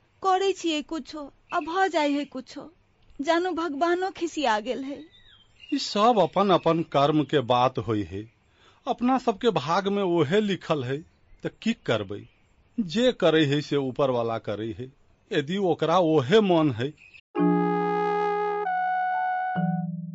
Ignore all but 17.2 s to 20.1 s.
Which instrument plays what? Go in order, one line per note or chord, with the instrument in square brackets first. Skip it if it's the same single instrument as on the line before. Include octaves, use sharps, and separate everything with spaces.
[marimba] F3 D4 F4 [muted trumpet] G#4
[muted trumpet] F#5
[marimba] A5
E3 F#3